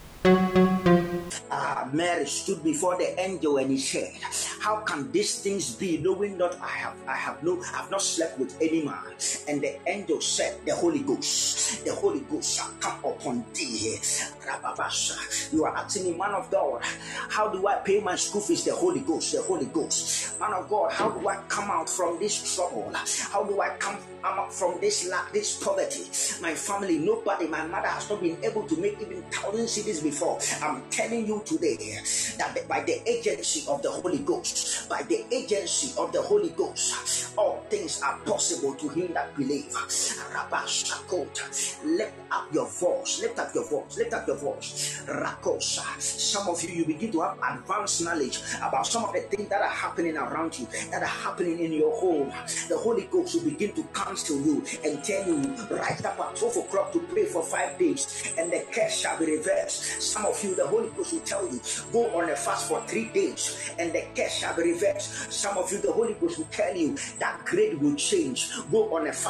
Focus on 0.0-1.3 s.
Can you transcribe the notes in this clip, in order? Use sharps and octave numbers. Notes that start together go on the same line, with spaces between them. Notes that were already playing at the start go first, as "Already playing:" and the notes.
F#3
F#3
F3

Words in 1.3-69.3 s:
Uh, Mary stood before the angel and he said, How can these things be, knowing that I have I have no I have not slept with any man? And the angel said, The Holy Ghost, the Holy Ghost shall come upon thee. You are asking me, man of God, how do I pay my school fees? The Holy Ghost, the Holy Ghost. Man of God, how do I come out from this trouble? How do I come out from this lack, this poverty? My family, nobody, my mother has not been able to make even thousand cedis before. I'm telling you today that by the agency of the Holy Ghost, by the agency of the Holy Ghost, all things are possible to him that believe. Lift up your voice, lift up your voice, lift up your voice. Rakosa. Some of you, you begin to have advanced knowledge about some of the things that are happening around you, that are happening in your home. The Holy Ghost will begin to counsel you and tell you, rise up at 12 o'clock to pray for five days, and the curse shall be reversed. Some of you, the Holy Ghost will tell you, go on a fast for three days, and the curse shall be reversed. Some of you, the Holy Ghost will tell you that grade will change. Go on a fast